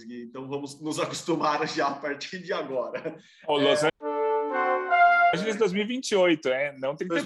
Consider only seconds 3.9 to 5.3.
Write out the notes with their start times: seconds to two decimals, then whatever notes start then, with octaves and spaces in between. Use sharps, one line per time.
4.03 D4 A4
4.51 C4 F#4 C5 F#5
4.90 F5